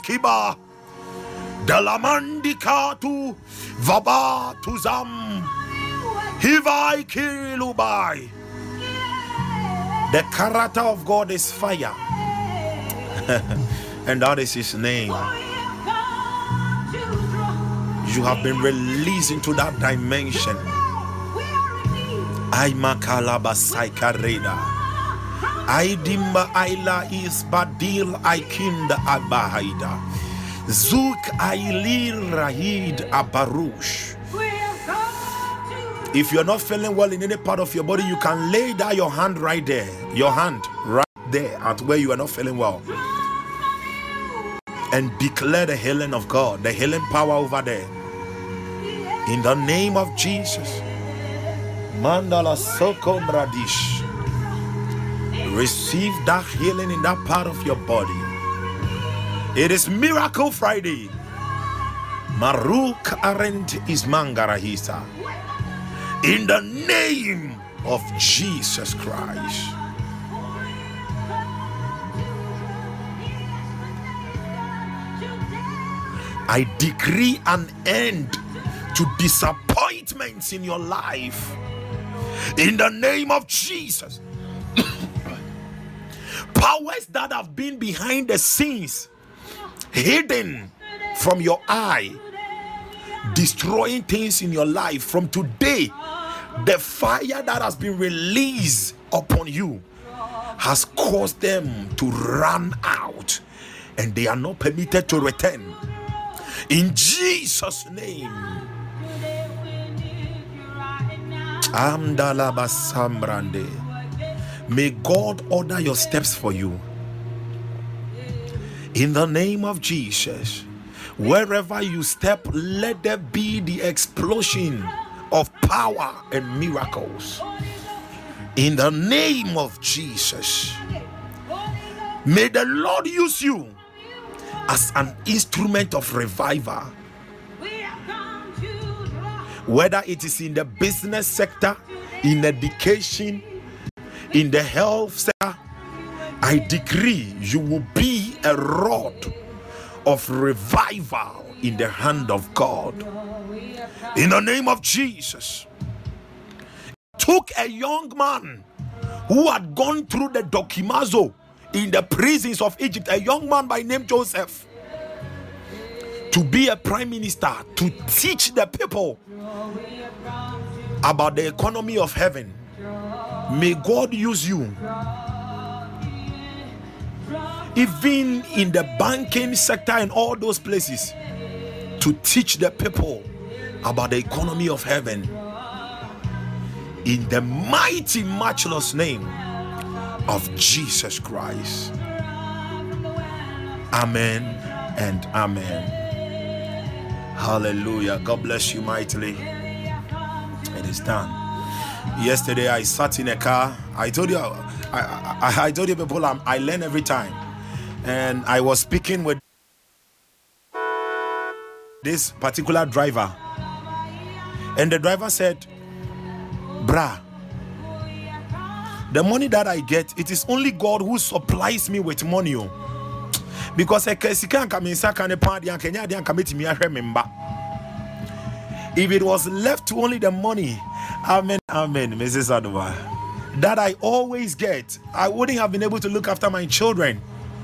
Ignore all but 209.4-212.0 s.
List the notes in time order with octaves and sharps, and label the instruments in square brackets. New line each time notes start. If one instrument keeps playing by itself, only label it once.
[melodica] E4 F#4 B4 [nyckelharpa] A4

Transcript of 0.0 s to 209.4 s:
kiba. Dalamandi katu. Vaba tuzam. Hivai kirilubai. The character of God is fire. and that is his name. You have been released into that dimension. Aimakalaba Saikareda. Aidimba Aila is Badil Aikinda Abahaida. Zuk Ailir Rahid Abarush. If you're not feeling well in any part of your body, you can lay down your hand right there. Your hand right there at where you are not feeling well. And declare the healing of God, the healing power over there. In the name of Jesus. Mandala Soko Bradish. Receive that healing in that part of your body. It is Miracle Friday. Maruk Arend is Mangarahisa. In the name of Jesus Christ. I decree an end to disappointments in your life. In the name of Jesus. Powers that have been behind the scenes, hidden from your eye, destroying things in your life from today. The fire that has been released upon you has caused them to run out and they are not permitted to return. In Jesus' name. May God order your steps for you. In the name of Jesus. Wherever you step, let there be the explosion of power and miracles. In the name of Jesus. May the Lord use you as an instrument of revival, whether it is in the business sector, in education, in the health sector. I decree you will be a rod of revival in the hand of God. In the name of Jesus. Took a young man who had gone through the dokimazo in the prisons of Egypt, a young man by name Joseph, to be a prime minister, to teach the people about the economy of heaven. May God use you even in the banking sector and all those places to teach the people about the economy of heaven. In the mighty matchless name of Jesus Christ. Amen and amen. Hallelujah. God bless you mightily. It is done. Yesterday i sat in a car. I told you i i, I told you people I'm, i learn every time and I was speaking with